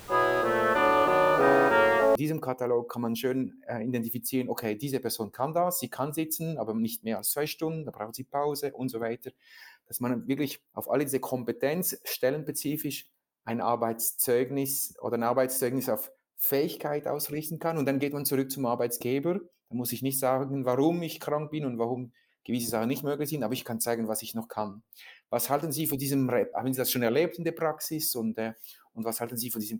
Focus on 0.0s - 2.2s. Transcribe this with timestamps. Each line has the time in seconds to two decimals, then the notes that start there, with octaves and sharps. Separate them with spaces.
0.09 B2 F#3 B3 E4 G#4
0.41 A#2 F3 A3
0.73 A2 F#3 B3 D4
1.05 D#3 F#3 B3 D4
1.36 C#3 E3 G3 B3 D#4
1.68 A2 F#3 A#3
1.99 A3 C#4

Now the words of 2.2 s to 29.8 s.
diesem Katalog kann man schön äh, identifizieren, okay, diese Person kann das, sie kann sitzen, aber nicht mehr als zwei Stunden, da braucht sie Pause und so weiter. Dass man wirklich auf alle diese Kompetenz stellenspezifisch ein Arbeitszeugnis oder ein Arbeitszeugnis auf Fähigkeit ausrichten kann. Und dann geht man zurück zum Arbeitsgeber. Da muss ich nicht sagen, warum ich krank bin und warum gewisse Sachen nicht möglich sind, aber ich kann zeigen, was ich noch kann. Was halten Sie von diesem Rap? Haben Sie das schon erlebt in der Praxis und, äh, und was halten Sie von diesem